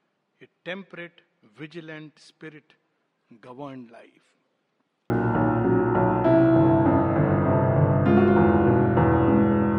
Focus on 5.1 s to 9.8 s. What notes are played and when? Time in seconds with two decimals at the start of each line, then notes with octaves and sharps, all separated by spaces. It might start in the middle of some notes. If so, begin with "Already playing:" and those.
Already playing: B1 A#2 F#3 D#4
5.35 B1
5.65 F#3
5.95 B1
6.24 C3 E4
6.55 G1
6.86 F2
7.16 G1
7.46 C3
7.76 G1
8.06 G#3 F4
8.17 F#4
8.28 F4
8.36 E2
8.66 B2
8.97 E2
9.28 G#3